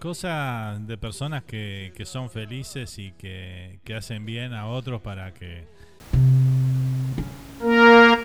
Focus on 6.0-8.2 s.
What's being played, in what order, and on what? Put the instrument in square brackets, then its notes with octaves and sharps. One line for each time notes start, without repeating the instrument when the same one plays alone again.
[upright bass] C3
C#4
[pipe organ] A#3 A#4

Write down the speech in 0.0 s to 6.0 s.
cosas de personas que, que son felices y que, que, hacen bien a otros para que,